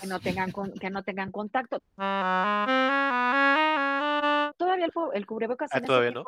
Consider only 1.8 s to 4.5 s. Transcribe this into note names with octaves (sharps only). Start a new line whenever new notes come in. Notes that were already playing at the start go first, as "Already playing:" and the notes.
G3
F#3
G#3
C4
C#4
B3
C#4
D#4
C#4
D4
D4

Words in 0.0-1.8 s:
que no tengan que no tengan contacto.